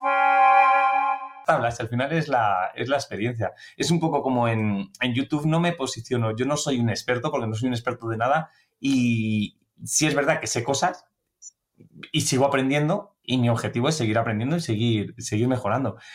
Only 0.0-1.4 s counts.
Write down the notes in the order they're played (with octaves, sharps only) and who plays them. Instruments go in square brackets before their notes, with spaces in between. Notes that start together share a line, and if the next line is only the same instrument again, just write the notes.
[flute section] C#4 G5 G#5 C6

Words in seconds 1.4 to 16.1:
tablas, al final es la, es la experiencia. Es un poco como en, en YouTube no me posiciono, yo no soy un experto porque no soy un experto de nada y sí es verdad que sé cosas y sigo aprendiendo y mi objetivo es seguir aprendiendo y seguir, seguir mejorando.